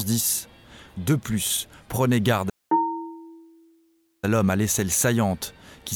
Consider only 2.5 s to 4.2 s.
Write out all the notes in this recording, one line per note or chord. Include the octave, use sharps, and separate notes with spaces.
E4